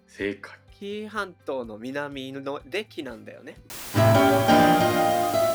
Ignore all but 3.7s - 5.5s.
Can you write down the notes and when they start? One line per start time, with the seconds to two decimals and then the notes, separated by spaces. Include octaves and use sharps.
3.94 E2 A2 C3 E4 E5
4.15 C#4 G4 C#5
4.48 E3 F3 A#3 D4 D#5 G5
4.80 F4 D#5
5.34 E5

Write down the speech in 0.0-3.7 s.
正解。紀伊半島の南ので紀なんだよね。